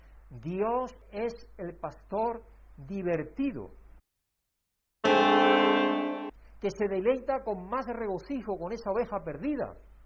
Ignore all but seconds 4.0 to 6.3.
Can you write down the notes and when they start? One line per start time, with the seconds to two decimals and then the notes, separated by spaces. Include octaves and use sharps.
5.05 G#2 A3 C4 D4 G#4 C5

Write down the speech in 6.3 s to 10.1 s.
que se deleita con más regocijo con esa oveja perdida,